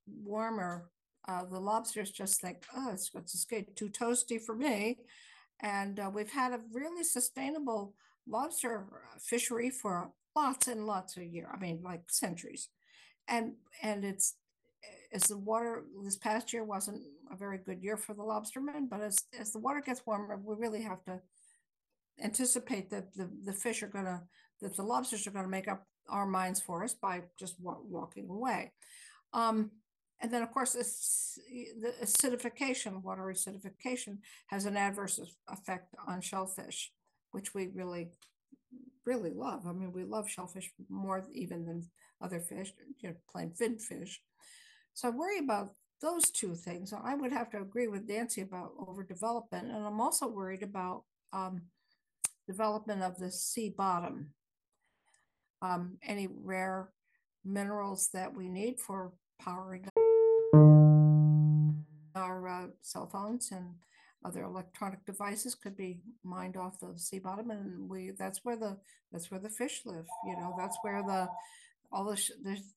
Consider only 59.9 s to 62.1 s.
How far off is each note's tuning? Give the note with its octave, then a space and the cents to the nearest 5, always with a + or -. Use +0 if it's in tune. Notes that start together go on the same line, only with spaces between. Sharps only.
A4 +35
D#3 -45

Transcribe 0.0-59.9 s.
warmer, uh, the lobsters just think, oh, it's, it's getting too toasty for me. And uh, we've had a really sustainable lobster fishery for lots and lots of years. I mean, like centuries. And and it's as the water this past year wasn't a very good year for the lobstermen, but as as the water gets warmer, we really have to anticipate that the, the fish are gonna that the lobsters are gonna make up our minds for us by just wa- walking away. Um, and then, of course, the acidification, water acidification, has an adverse effect on shellfish, which we really, really love. I mean, we love shellfish more even than other fish, you know, plain fin fish. So I worry about those two things. I would have to agree with Nancy about overdevelopment. And I'm also worried about um, development of the sea bottom. Um, any rare minerals that we need for powering